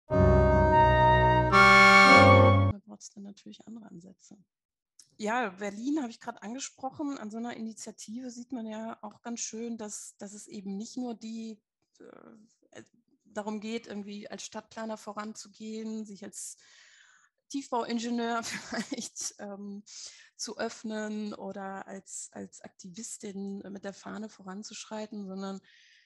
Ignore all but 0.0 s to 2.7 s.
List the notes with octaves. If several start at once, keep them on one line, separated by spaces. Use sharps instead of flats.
C2 F#2 D#4
B1 A#5
G3 C#6 F6
G2 F3 A#3 C4 C#4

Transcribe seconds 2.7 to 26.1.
da braucht es dann natürlich andere Ansätze. Ja, Berlin habe ich gerade angesprochen. An so einer Initiative sieht man ja auch ganz schön, dass, dass es eben nicht nur die äh, darum geht, irgendwie als Stadtplaner voranzugehen, sich als Tiefbauingenieur vielleicht ähm, zu öffnen oder als, als Aktivistin mit der Fahne voranzuschreiten, sondern